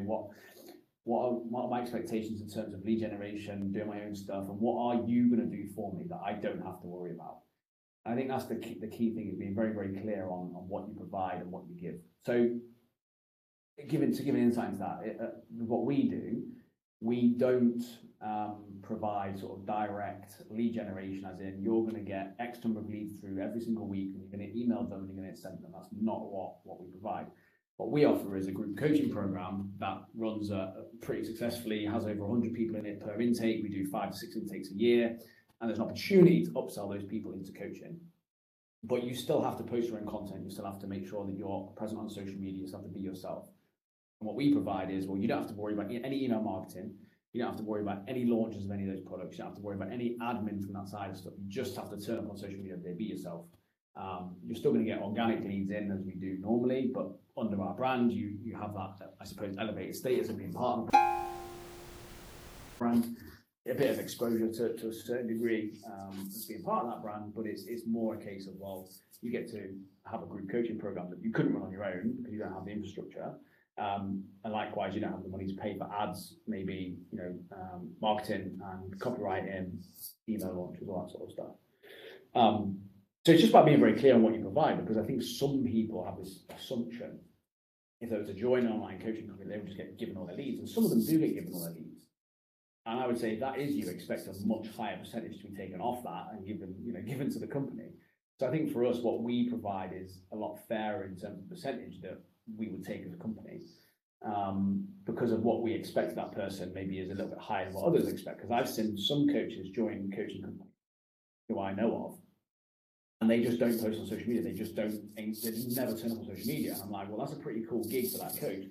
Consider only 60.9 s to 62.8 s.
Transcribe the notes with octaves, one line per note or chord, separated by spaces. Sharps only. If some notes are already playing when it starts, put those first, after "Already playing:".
F4 G5 G#5